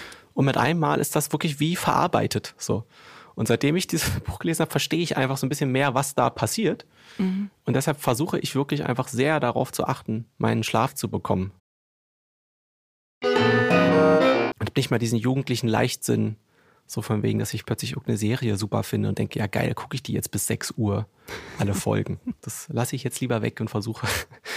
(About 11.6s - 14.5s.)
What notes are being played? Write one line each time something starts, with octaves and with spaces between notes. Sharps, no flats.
B3 G#4
A#2 A#3 G#4 A4
F3 G3 B3 C#4 D#5
D#3
C4 E4 F#4 G4
A#2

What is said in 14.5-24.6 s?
Und nicht mal diesen jugendlichen Leichtsinn, so von wegen, dass ich plötzlich irgendeine Serie super finde und denke, ja geil, gucke ich die jetzt bis 6 Uhr, alle Folgen. Das lasse ich jetzt lieber weg und versuche